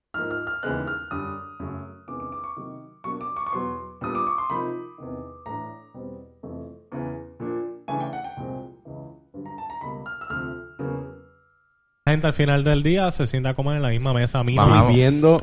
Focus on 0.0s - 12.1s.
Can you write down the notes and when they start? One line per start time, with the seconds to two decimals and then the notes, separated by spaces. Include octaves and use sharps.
0.14 G#2 F3 A#3 F6
0.31 F6
0.47 F6
0.63 D#2 C#3 E3 G#3 B3 F#6
0.87 F6
1.11 F#2 D3 G3 D#6
1.60 F#2 C#3 F#3 A3
2.08 E2 C3 D#3 G#3 C#4 D6
2.20 D6
2.32 D6
2.44 C#6
2.56 C3 D#3 F#3 A#3
3.04 B2 F#3 A#3 D4 C#6
3.21 D6
3.37 C#6
3.47 C#6
3.53 E2 B2 F#3 B3 C6
4.01 A#2 G3 B3 D4 D#6
4.15 D6
4.27 C#6
4.38 C6
4.50 C3 F3 A#3 D#4 B5
4.98 E2 C3 D#3
5.46 A2 E3 A3 D4 A#5
5.94 E2 B2 G3 C4
6.43 F2 C3 E3 A3
6.92 E2 C#3 E3
7.40 A#2 F3 A#3 D4
7.88 C#3 E3 A3 D4 G#5
8.00 G5
8.13 F#5
8.24 G5
8.37 C2 A#2 F3 G#3 C4
8.85 C#2 C#3 E3
9.34 G2 D3 F#3
9.46 A#5
9.58 A5
9.70 A#5
9.81 C#2 B2 G3 A#3 B5
10.06 F6
10.21 E6
10.30 D2 C3 F3 F6
10.79 E2 C#3 F#3 A#3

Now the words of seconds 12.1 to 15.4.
gente al final del día se sienta a comer en la misma mesa. A mí no- viviendo